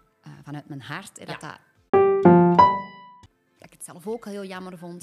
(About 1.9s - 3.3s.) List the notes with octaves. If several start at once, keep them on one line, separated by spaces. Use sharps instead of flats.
G4
F3
B5